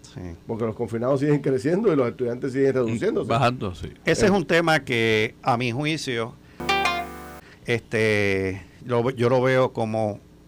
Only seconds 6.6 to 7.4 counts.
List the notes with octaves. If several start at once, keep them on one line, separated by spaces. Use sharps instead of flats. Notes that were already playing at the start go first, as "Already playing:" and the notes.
Already playing: D2 D3 F3 B3 D4
G4
F4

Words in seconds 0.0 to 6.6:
Sí. Porque los confinados siguen creciendo y los estudiantes siguen reduciéndose. Bajando, sí. Ese es un tema que, a mi juicio,